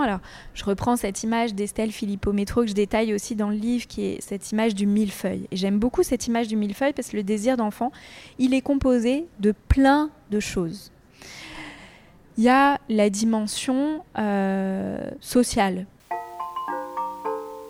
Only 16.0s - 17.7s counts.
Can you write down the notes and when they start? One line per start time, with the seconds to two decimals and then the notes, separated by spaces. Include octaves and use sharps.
16.11 F4 A#4 F5 A5
16.40 A5 C6
16.56 C6
16.68 D4 F4 C5 A#5 D6
16.97 A#5 D6
17.25 D4 A4 C5 A5 C6